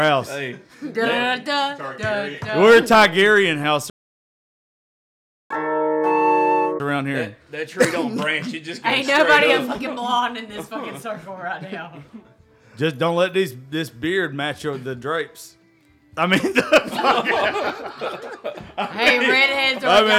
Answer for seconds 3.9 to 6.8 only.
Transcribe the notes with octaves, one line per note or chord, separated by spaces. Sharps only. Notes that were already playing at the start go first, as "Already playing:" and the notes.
D#3 A4 C#5
F#3 A5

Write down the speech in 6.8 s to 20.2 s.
around here. that, that tree don't branch. It just goes Ain't straight nobody a up. fucking blonde in this fucking circle right now. Just don't let these this beard match your, the drapes. I mean, Hey, redheads are I a